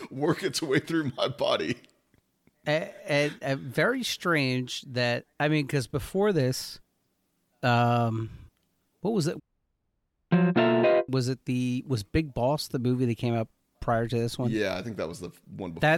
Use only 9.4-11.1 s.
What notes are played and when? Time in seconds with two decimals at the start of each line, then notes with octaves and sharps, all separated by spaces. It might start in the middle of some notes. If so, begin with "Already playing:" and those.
10.32 F3 F#3
10.56 B2 A#3 F4 A4 E5 A#5
10.83 F4 G4 B4 D#5 F5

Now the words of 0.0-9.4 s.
work its way through my body. and, and, very strange that I mean, because before this, um, what was it?